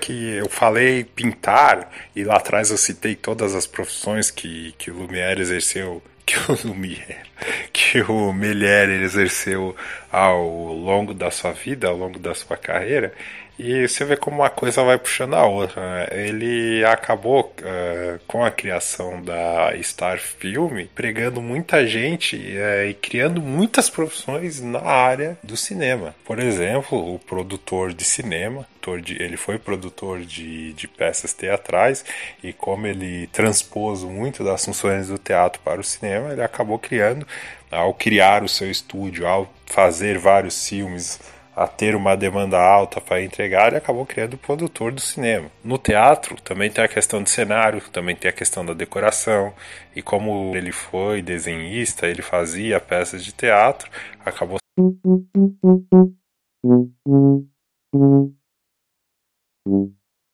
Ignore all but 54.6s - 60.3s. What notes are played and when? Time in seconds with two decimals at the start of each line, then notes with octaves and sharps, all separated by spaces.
54.78 F#3
55.05 F#3
55.35 G3
55.64 F#3
55.92 F#3
56.65 B2
57.07 C#3
57.94 C#3
59.67 G2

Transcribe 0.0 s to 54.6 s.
que eu falei pintar, e lá atrás eu citei todas as profissões que, que o Lumière exerceu que o Lumière, que o Melier exerceu ao longo da sua vida, ao longo da sua carreira, e você vê como uma coisa vai puxando a outra. Né? Ele acabou uh, com a criação da Star Film pregando muita gente uh, e criando muitas profissões na área do cinema. Por exemplo, o produtor de cinema, de, ele foi produtor de, de peças teatrais e como ele transpôs muito das funções do teatro para o cinema, ele acabou criando, ao criar o seu estúdio, ao fazer vários filmes a ter uma demanda alta para entregar, ele acabou criando o produtor do cinema. No teatro também tem a questão do cenário, também tem a questão da decoração, e como ele foi desenhista, ele fazia peças de teatro, acabou